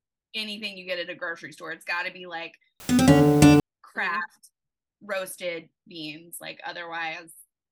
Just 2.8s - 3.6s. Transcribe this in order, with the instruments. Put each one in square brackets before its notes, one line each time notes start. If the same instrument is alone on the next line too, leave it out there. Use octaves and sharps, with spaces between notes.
[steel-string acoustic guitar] B3
C4
[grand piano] D3 [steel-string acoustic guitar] C#4
[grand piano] D3 [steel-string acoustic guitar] D4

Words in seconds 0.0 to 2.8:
anything you get at a grocery store. It's got to be like